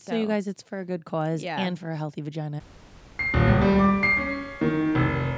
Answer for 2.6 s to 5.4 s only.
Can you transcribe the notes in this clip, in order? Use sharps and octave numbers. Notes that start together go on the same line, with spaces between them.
C7
D#1
C#2
G3
D6
C7
C#4
D#3
F1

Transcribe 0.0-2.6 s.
So, So, you guys, it's for a good cause Yeah. and for a healthy vagina.